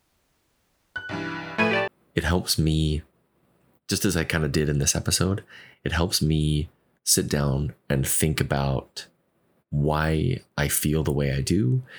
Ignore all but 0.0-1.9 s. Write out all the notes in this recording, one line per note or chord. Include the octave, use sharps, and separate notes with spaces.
F#6
B1 G2 E3
A2 F3 A3 B4 G#5 D#7
G4 D5 A5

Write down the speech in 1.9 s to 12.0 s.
It helps me, just as I kind of did in this episode, it helps me sit down and think about why I feel the way I do.